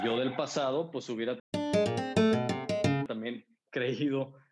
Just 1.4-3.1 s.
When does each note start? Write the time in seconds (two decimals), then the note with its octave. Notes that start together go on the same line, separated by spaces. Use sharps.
1.54 D4
1.73 G#3
1.86 A#2
1.97 C4
2.16 A3
2.33 B2
2.49 C3
2.69 G#3
2.84 C#3